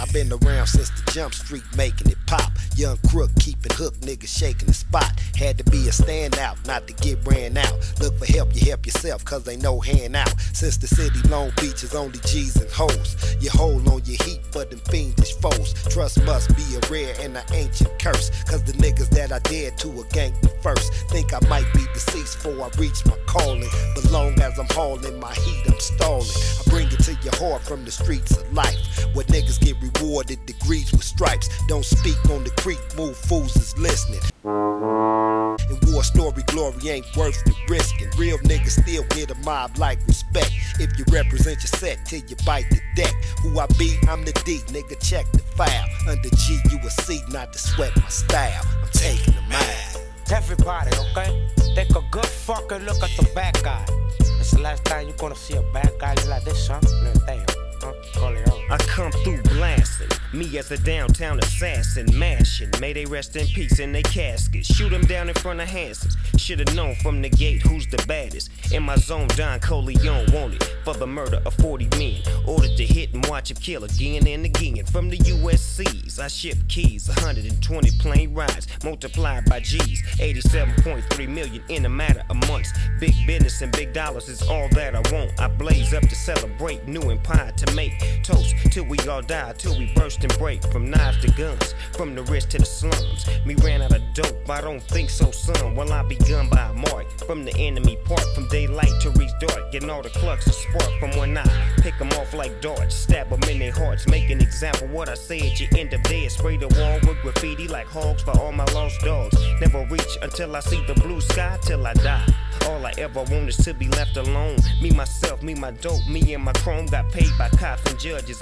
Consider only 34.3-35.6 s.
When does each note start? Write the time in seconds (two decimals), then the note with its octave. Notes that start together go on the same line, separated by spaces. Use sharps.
34.44 G#2
34.80 A2